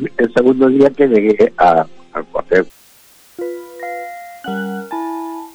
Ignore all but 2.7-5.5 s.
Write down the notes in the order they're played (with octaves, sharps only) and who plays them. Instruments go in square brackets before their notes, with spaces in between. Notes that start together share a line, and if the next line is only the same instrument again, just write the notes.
[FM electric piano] F4 B4
[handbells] F5 A#6
[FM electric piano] G3 F#5 F#6 [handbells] C#4 A#4
[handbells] E4 G#5 [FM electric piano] A5